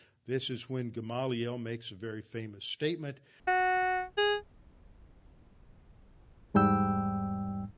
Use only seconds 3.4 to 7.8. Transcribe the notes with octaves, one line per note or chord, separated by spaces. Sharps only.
F#4
G#4
E2 G#2 G3 G5 E6